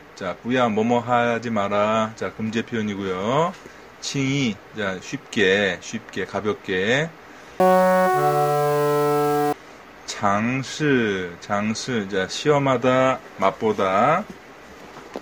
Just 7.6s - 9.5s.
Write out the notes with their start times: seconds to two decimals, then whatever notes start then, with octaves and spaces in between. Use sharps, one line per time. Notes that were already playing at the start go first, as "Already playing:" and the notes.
Already playing: F#3 F#4
8.14 D3